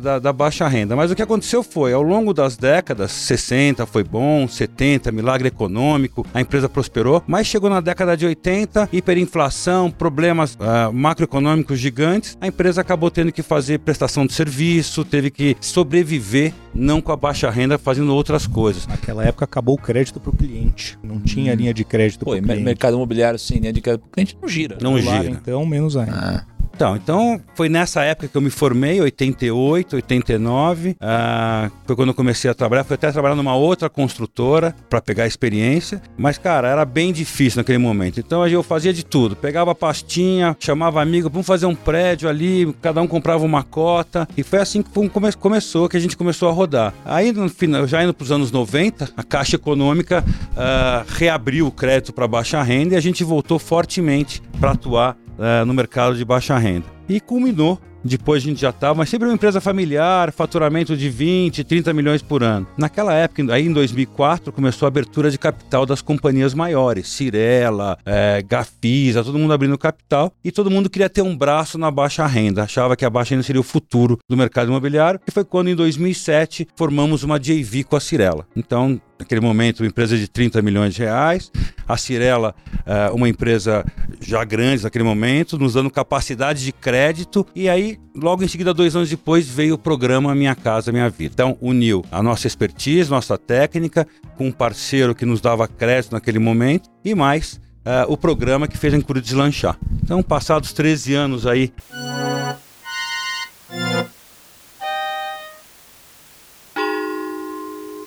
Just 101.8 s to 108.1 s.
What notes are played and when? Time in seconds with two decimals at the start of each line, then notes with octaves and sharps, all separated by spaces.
101.92 C#3 B3 F#6
102.85 A#5 C6 F#6
103.71 A#2 F3 B3 F4 F5 A6
104.82 D#5 G5
106.76 D#4 F#4 G#4 C6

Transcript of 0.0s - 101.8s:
da, da baixa renda. Mas o que aconteceu foi, ao longo das décadas, 60 foi bom, 70, milagre econômico, a empresa prosperou, mas chegou na década de 80, hiperinflação, problemas ah, macroeconômicos gigantes, a empresa acabou tendo que fazer prestação de serviço, teve que sobreviver, não com a baixa renda, fazendo outras coisas. Naquela época acabou o crédito pro cliente. Não tinha linha de crédito e mer- cliente. mercado imobiliário sem linha de crédito, o cliente não gira. Não gira. Então, menos ainda. Ah, Então, então foi nessa época que eu me formei, 88, 89. ah, foi quando eu comecei a trabalhar. Fui até trabalhar numa outra construtora para pegar experiência. Mas, cara, era bem difícil naquele momento. Então eu fazia de tudo. Pegava pastinha, chamava amigo, vamos fazer um prédio ali, cada um comprava uma cota. E foi assim que come- começou, que a gente começou a rodar. Aí, no final, já indo para os anos 90, a Caixa Econômica ah, reabriu o crédito para baixa renda e a gente voltou fortemente para atuar eh, no mercado de baixa renda. E culminou. Depois a gente já estava, mas sempre uma empresa familiar, faturamento de 20, 30 milhões por ano. Naquela época, aí em 2004, começou a abertura de capital das companhias maiores, Cirela, eh, Gafisa, todo mundo abrindo capital e todo mundo queria ter um braço na baixa renda, achava que a baixa renda seria o futuro do mercado imobiliário e foi quando em 2007 formamos uma JV com a Cirela. Então, naquele momento, uma empresa de 30 milhões de reais, a Cirela, eh, uma empresa já grande naquele momento, nos dando capacidade de crédito, e aí, logo em seguida, dois anos depois, veio o programa Minha Casa Minha Vida. Então, uniu a nossa expertise, nossa técnica, com um parceiro que nos dava crédito naquele momento, e mais eh, o programa que fez a Encuru deslanchar. Então, passados 13 anos aí.